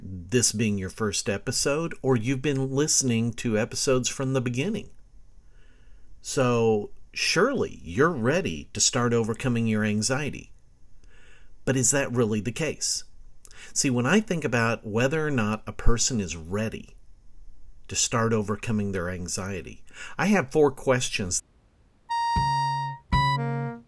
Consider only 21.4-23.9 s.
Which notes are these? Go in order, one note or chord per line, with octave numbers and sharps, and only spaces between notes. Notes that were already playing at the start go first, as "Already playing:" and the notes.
A#5
C#3
C#3 B5
A#3